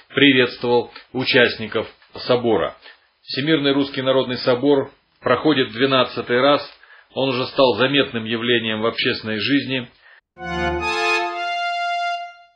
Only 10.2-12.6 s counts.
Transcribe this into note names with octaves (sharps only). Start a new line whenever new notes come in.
D#2 F3 F4 F#5
F4 A4 G#5 A5 D#6
F5